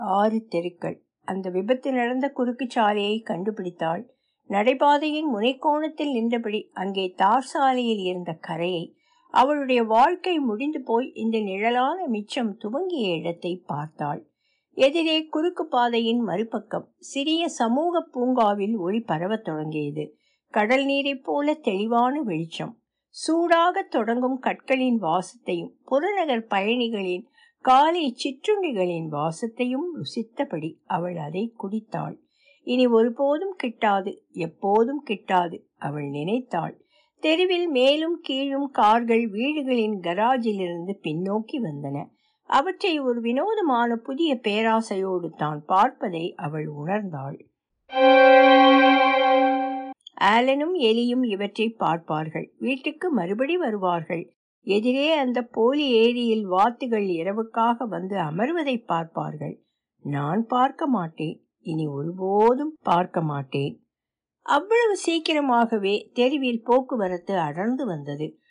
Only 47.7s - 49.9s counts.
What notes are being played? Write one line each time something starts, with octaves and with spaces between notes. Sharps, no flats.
C#4 C5 G5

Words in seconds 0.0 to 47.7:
ஆறு தெருக்கள். அந்த விபத்து நடந்த குறுக்கு சாலையை கண்டுபிடித்தாள். நடைபாதையின் முனைக்கோணத்தில் நின்றபடி அங்கே தார் சாலையில் இருந்த கரையை அவளுடைய வாழ்க்கை முடிந்து போய் இந்த நிழலான மிச்சம் துவங்கிய இடத்தை பார்த்தாள். எதிரே குறுக்கு பாதையின் மறுபக்கம் சிறிய சமூக பூங்காவில் ஒளி பரவத் தொடங்கியது. கடல் நீரைப் போல தெளிவான வெளிச்சம். சூடாக தொடங்கும் கற்களின் வாசத்தையும் புறநகர் பயணிகளின் காலை சிற்றுண்டிகளின் வாசத்தையும் ருசித்தபடி அவள் அதை குடித்தாள். இனி ஒருபோதும் கிட்டாது எப்போதும் கிட்டாது அவள் நினைத்தாள். தெருவில் மேலும் கீழும் கார்கள் வீடுகளின் கராஜிலிருந்து பின்னோக்கி வந்தன. அவற்றை ஒரு வினோதமான புதிய பேராசையோடு தான் பார்ப்பதை அவள் உணர்ந்தாள்.